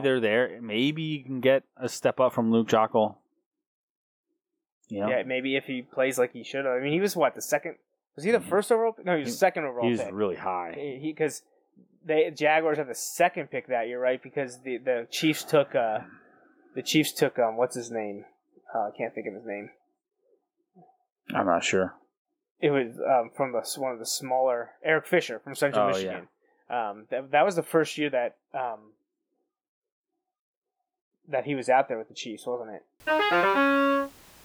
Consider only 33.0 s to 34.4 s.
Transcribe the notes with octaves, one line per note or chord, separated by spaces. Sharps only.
D#4
G#4
F3
G3
C#4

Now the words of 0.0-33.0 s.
they're there. Maybe you can get a step up from Luke Joeckel. You know, Yeah, maybe if he plays like he should. I mean, he was what the second? Was he the first overall? No, he was the second overall he's pick. really high. He because the Jaguars had the second pick that year, right? Because the the Chiefs took uh the Chiefs took um what's his name? Uh, I can't think of his name. I'm not sure. It was um, from the one of the smaller Eric Fisher from Central Oh, Michigan. Um, that that was the first year that um that he was out there with the Chiefs, wasn't it?